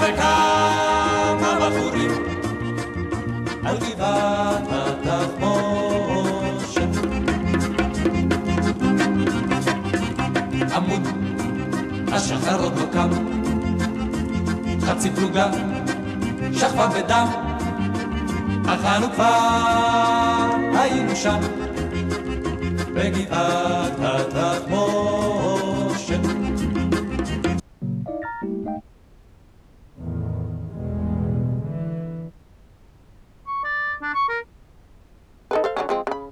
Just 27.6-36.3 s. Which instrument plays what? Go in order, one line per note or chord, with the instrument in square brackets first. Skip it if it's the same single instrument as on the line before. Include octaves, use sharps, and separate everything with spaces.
[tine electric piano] A#2 C#3 F#3 A#3
D#4 E4 D5 D#5 F5
A#5 F6 A6 A#6
G3 A3 A#3 E4 G4
G#3 A3 D#4 D#5 F5 G5
[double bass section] E2 A2 D#3
A1 E2 B2 G3 G#3
D3 E3
[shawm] C#6
D5
D4
C#6
A#4
[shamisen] D#4 A4 B4
A4 C5 F5
D3 F#3 C#4
F3 G#3 C4
C#3 B5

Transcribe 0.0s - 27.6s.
וכמה בחורים על גבעת התחמושת. עמוד השחר עוד לא קם, חצי פלוגה שכבה בדם, אך אנו כבר היינו שם, בגבעת התחמושת.